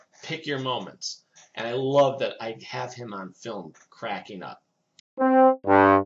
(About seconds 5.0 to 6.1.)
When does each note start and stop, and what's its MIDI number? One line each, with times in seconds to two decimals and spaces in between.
5.19 5.49 60
5.67 5.97 43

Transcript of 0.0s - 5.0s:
pick your moments. And I love that I have him on film cracking up.